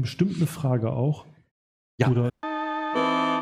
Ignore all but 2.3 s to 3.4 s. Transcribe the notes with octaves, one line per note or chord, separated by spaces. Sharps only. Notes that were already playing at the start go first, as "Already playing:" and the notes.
D#4 A5
E3 C4 B4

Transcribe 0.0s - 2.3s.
bestimmt eine Frage auch. Ja, Oder